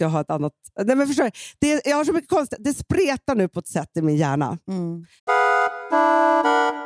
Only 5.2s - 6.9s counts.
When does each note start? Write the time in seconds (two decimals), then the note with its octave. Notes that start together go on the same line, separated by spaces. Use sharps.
5.28 G#4 B4 F5 F#5
5.91 D4 E4
6.44 D4 A#4 F#5 B5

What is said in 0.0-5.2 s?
jag ha ett annat... Nej, men förstår du? Det, jag har så mycket konstigt, det spretar nu på ett sätt i min hjärna. Mm.